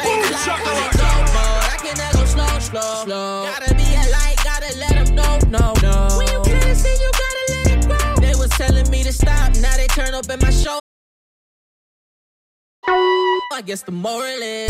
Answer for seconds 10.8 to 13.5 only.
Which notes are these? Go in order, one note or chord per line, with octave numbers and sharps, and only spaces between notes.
F#4 B5